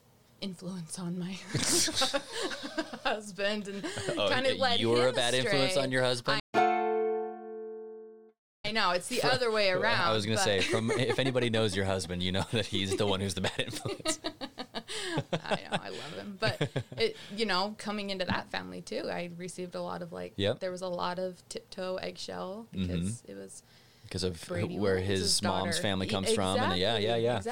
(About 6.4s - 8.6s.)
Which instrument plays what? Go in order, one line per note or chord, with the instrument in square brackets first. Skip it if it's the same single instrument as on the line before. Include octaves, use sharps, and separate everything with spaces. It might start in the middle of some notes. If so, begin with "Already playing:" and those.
[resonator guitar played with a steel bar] A3 F4 A4 A#4 F#5